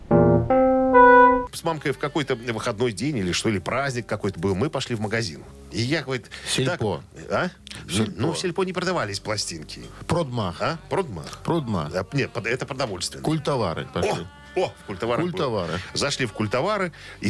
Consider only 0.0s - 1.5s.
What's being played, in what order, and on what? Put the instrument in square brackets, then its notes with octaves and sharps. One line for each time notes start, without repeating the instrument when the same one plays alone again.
[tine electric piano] E2 A#2
C4
[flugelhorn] B4